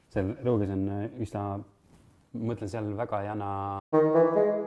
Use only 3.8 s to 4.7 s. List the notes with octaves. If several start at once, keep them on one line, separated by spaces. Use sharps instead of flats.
D#3
E3
G#3